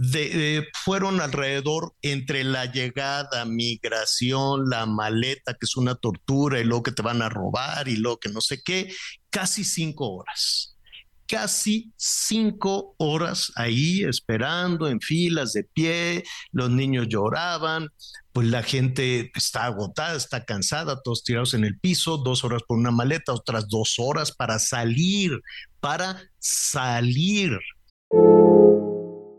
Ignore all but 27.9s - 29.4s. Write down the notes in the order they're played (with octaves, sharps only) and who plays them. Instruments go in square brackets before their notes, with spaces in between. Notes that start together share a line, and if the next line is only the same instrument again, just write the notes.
[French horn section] G#2 F3 A4
G#4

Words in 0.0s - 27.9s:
fueron alrededor entre la llegada, migración, la maleta, que es una tortura, y luego que te van a robar, y luego que no sé qué, casi cinco horas. Casi cinco horas ahí esperando en filas de pie, los niños lloraban, pues la gente está agotada, está cansada, todos tirados en el piso, dos horas por una maleta, otras dos horas para salir, para salir